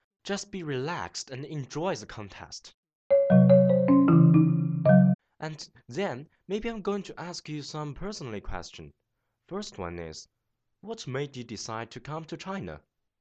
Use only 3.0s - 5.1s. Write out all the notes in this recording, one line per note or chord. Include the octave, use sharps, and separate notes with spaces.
C#5
C3 F#3 D#5
C#5
C5
C#4
C#3 E3 E4
D#4
C#3 F#3 D#5